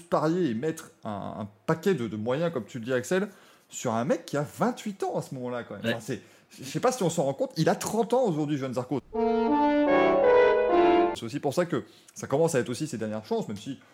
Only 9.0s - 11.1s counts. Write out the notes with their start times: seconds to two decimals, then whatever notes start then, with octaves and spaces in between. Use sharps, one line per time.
9.14 A#3 A4
9.47 D4
9.87 D2 E3 G3 E4 F#4 C#5
10.22 A3 D#4 G#4 A#4 B4
10.70 G3 A3 D4 E4 F4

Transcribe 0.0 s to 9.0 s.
parier et mettre un, un paquet de, de moyens, comme tu le dis Axel, sur un mec qui a 28 ans à ce moment-là quand même. Ouais. Enfin, c'est, je sais pas si on s'en rend compte, il a 30 ans aujourd'hui, Joan Zarco.